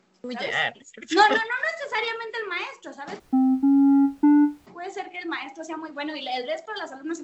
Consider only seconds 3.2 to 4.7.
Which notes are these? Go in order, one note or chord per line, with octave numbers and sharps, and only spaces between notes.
C4
C#4
D4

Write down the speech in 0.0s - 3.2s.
No, no, no necesariamente el maestro, ¿sabes?